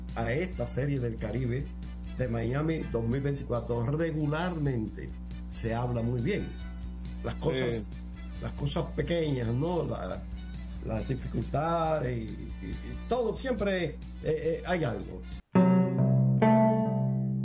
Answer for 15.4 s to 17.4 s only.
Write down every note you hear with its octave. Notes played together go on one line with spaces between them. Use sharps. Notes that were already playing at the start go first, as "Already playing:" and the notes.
C3 F#3
C2
C2 A3
C2